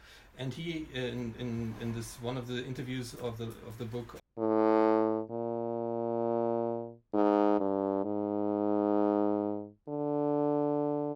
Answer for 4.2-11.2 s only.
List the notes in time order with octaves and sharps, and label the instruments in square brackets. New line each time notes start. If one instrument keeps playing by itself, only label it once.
[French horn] A2
A#2
G#2
G2
G#2
D3